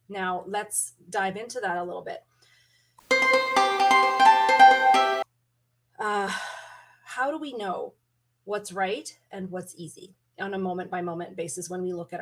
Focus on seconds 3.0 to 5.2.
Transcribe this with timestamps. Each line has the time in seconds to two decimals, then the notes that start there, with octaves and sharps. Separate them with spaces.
3.11 C5
3.22 C6
3.33 C5
3.56 G4 D6
3.80 G4
3.91 C6
4.03 C5
4.20 G5
4.25 G4 A5
4.49 C5
4.59 G5
4.71 C5
4.94 G4 E5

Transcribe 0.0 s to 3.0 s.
Now, let's dive into that a little bit.